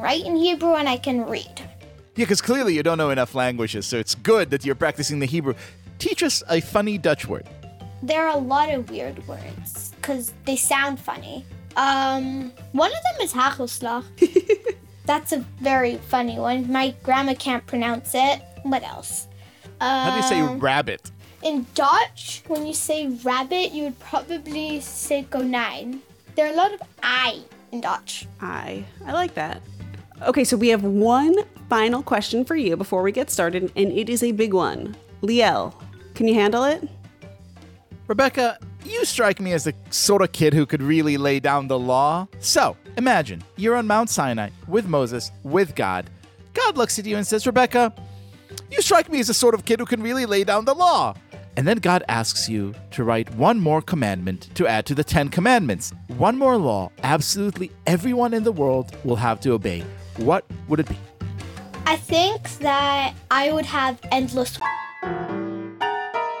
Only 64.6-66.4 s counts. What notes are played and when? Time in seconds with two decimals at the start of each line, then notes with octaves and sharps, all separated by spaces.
64.61 A5 A#5 C6 C#6 G#6 B6
65.02 E1 F3 F#4
65.28 A2 G3
65.81 G#4 F#5 G5 A#5 A6 F7
66.14 A#4 D#5 E5 A#5 B5